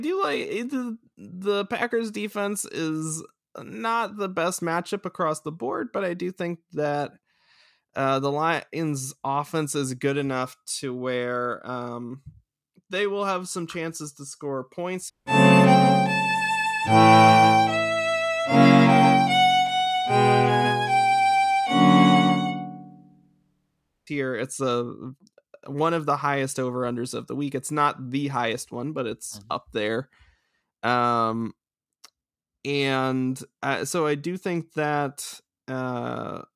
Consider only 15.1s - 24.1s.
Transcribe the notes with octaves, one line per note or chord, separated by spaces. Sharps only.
C#3 F#3 A3 C4 A5
G5
A5
A2 E3 A3 G5
E5
C#3 F#3 A#3 C#4 E4 F5
G5
F#5
F#5
B2 G#3 B3 G5
G#5
G5
D3 F#3 A#3 C#4 F#5